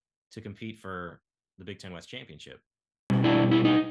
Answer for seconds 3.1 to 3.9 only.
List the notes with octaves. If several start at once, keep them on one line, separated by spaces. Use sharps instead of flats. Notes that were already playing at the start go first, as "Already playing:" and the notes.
Already playing: B2 G3
D4 E4
E4
D#4